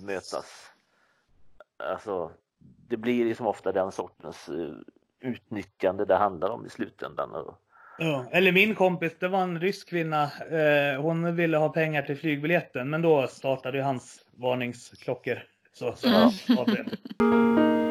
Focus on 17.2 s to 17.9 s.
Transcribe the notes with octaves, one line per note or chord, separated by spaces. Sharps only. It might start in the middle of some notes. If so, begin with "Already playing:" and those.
Already playing: A#3 G#4
A#3
D#4